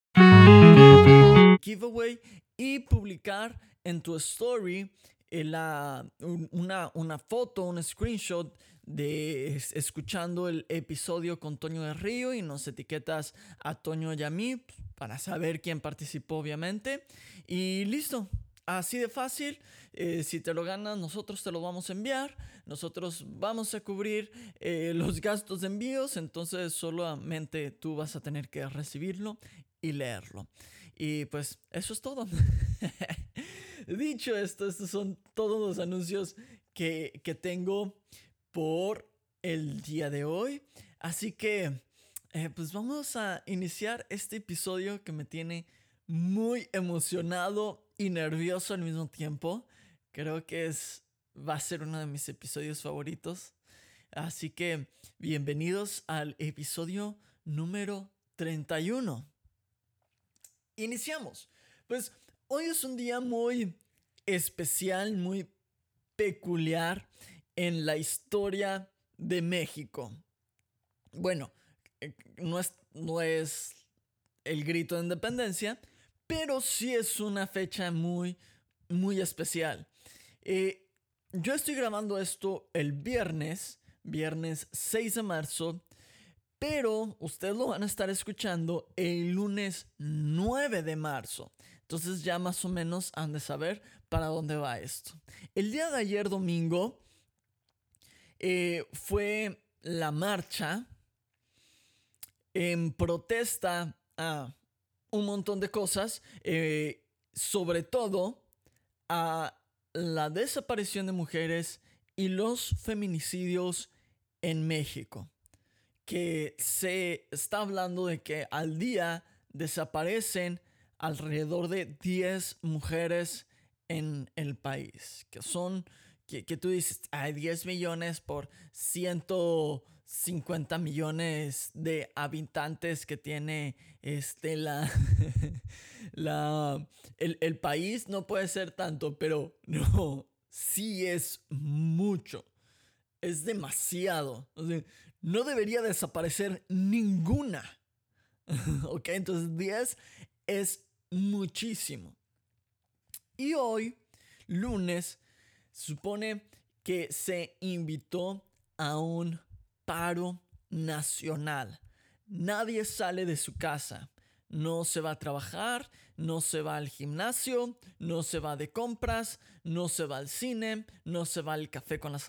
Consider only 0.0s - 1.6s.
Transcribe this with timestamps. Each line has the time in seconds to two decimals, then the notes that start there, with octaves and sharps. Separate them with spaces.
0.17 F#3 F#4
0.32 G#2
0.47 G#3 G#4
0.62 E3
0.76 C#3 G#4
0.91 F#2
1.06 C#3 G#4
1.21 C#2
1.36 F#3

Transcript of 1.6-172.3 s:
giveaway y publicar en tu story la, una, una, foto, un screenshot de escuchando el episodio con Toño de Río y nos etiquetas a Toño y a mí para saber quién participó, obviamente. Y listo. Así de fácil, eh, si te lo ganas, nosotros te lo vamos a enviar, nosotros vamos a cubrir eh, los gastos de envíos, entonces solamente tú vas a tener que recibirlo y leerlo. Y pues eso es todo. Dicho esto, estos son todos los anuncios que, tengo por el día de hoy. Así que, eh, pues vamos a iniciar este episodio que me tiene muy emocionado y nervioso al mismo tiempo. Creo que es, va a ser uno de mis episodios favoritos. Así que, bienvenidos al episodio número 31. Iniciamos. Pues hoy es un día muy especial, muy peculiar en la historia de México. Bueno, eh, no es, no es el grito de independencia, pero sí es una fecha muy, muy especial. Eh, yo estoy grabando esto el viernes, viernes 6 de marzo, pero ustedes lo van a estar escuchando el lunes 9 de marzo. Entonces ya más o menos han de saber para dónde va esto. El día de ayer domingo eh, fue la marcha en protesta a un montón de cosas, eh, sobre todo a la desaparición de mujeres y los feminicidios en México que se está hablando de que al día desaparecen alrededor de 10 mujeres en el país, que son, que, tú dices, hay 10 millones por 150 millones de habitantes que tiene este, la, la, el, el país, no puede ser tanto, pero no, sí es mucho es demasiado. no debería desaparecer ninguna. ok, entonces 10 es muchísimo. Y hoy, lunes, supone que se invitó a un paro nacional. Nadie sale de su casa no se va a trabajar, no se va al gimnasio, no se va de compras, no se va al cine, no se va al café con las